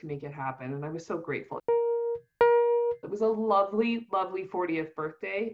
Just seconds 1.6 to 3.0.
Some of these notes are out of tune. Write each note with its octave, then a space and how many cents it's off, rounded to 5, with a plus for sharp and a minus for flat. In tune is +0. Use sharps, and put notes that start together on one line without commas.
A#4 +10
A#4 +30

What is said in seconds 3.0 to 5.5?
It was a lovely lovely 40th birthday.